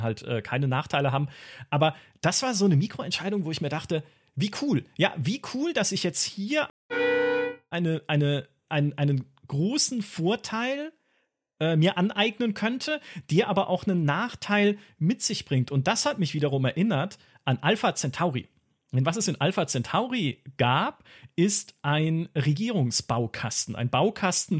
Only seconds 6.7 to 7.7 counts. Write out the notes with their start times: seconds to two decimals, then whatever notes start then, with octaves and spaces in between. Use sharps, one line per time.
6.91 G2 C3 A#4 B4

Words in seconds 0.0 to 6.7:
halt äh, keine Nachteile haben. Aber das war so eine Mikroentscheidung, wo ich mir dachte, wie cool. Ja, wie cool, dass ich jetzt hier